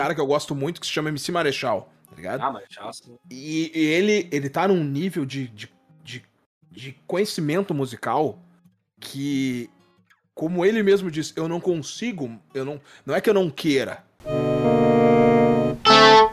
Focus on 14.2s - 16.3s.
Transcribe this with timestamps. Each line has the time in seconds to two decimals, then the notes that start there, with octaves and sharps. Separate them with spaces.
14.27 B2 D3 D#5
14.65 A#3
15.87 D3 A3 C4 A4 G#5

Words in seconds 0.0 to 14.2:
cara que eu gosto muito que se chama MC Marechal, tá ligado? Ah, mas já assim. E, e ele, ele tá num nível de, de, de, conhecimento musical que, como ele mesmo disse, eu não consigo, eu não, não é que eu não queira,